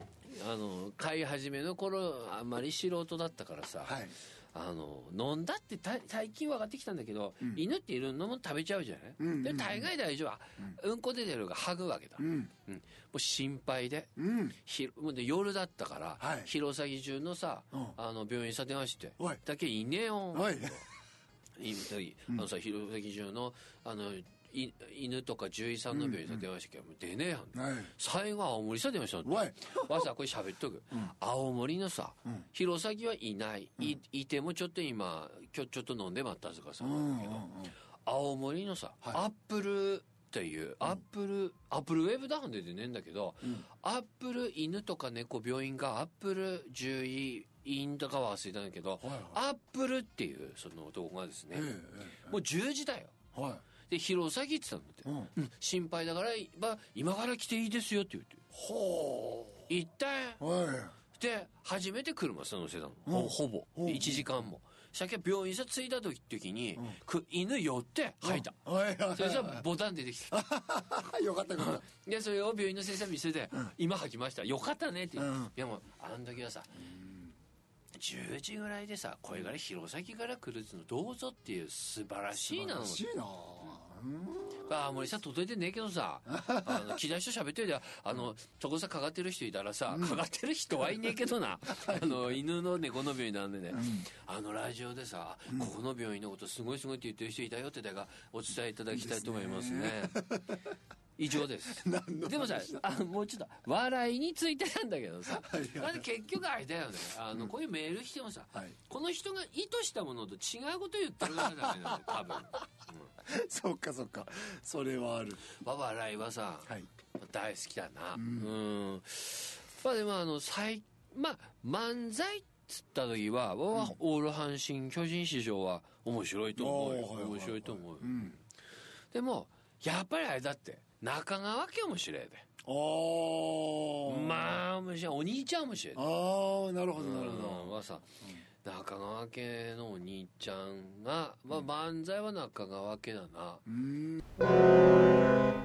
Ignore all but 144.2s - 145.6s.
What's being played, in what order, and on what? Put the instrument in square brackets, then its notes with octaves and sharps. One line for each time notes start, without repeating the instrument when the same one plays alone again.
[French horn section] F#2 F3 F#3 [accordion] C3 G#3 [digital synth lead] B4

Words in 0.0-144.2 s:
あの飼い始めの頃あんまり素人だったからさ、はい。あの飲んだってた最近分かってきたんだけど、犬っていろんなもの食べちゃうじゃない、うんうんうん。で大概大丈夫。は、うん、こ出てるが剥ぐわけだ、うん。うん。もう心配で,、うん。ひもうで夜だったから、はい。弘前中のさ、うん。あの病院さ電話しておい「だけいねえよ」あのさ弘前中のあのい犬とか獣医さんの病院さ電話してきゃもう出ねえやん、はい最後青森さ電話したのわざこれ喋っとく、青森のさ、弘前はいない、いいてもちょっと今きょちょっと飲んでまったずかさ、うんうんだけど青森のさ、はいアップルっていうアップル、アップルウェブダウンで出ねえんだけど、アップル犬とか猫病院がアップル獣医院とかは忘れたんだけど、はいはい。アップルっていうその男がですね、え えもう10時だよ。えはで弘前って言ってたんだって、うん。うん。心配だから、まあ、今から来ていいですよって言っていほ行ってうはいで初めて車さ乗せたの、うん。ほほぼ。うん。1時間も。先は病院さ着いた時時に、く犬寄って吐いた、それじゃボタン出てきた。よかったよかっでそれを病院の先生に見せて「今吐きました。よかったね」っていやもうあの時はさ、10時ぐらいでさこれから弘前から来るっつうのどうぞっていう素晴らしいなの。素晴らしいな。ああ森さん届いてねえけどさあの木田人喋ってるであのそこさかかってる人いたらさ、かかってる人はいねえけどな。あの犬の猫の病院なんでね、あのラジオでさ、ここの病院のことすごいすごいって言ってる人いたよってだがお伝えいただきたいと思いますね以上です。でもさあもうちょっと笑いについてなんだけどさ、なんで結局あれだよね。あの、こういうメール来てもさ、はい。この人が意図したものと違うことを言ってるからだめなんだよ多分、そっかそっか。それはある。まあ、笑いはさ、はい。大好きだな。うん。まあでもあの最まあ漫才っつった時は、わオール阪神・巨人史上は面白いと思うよ。おーはいはいはい。面白いと思うよ、うん。でもやっぱりあれだって中川家面白いで。あー。まあ面白いお兄ちゃん面白いで。あーなるほどなるほうどんはさ、中川家のお兄ちゃんが、まあ、漫才は中川家だな、うーん。